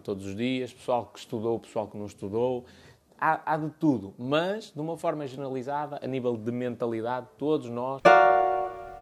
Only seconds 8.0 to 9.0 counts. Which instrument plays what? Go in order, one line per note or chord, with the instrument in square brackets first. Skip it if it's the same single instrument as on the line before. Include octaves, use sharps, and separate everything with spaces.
[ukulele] F#4 A#4 D5 F5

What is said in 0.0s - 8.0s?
todos os dias, pessoal que estudou, pessoal que não estudou, há, há, de tudo, mas de uma forma generalizada, a nível de mentalidade, todos nós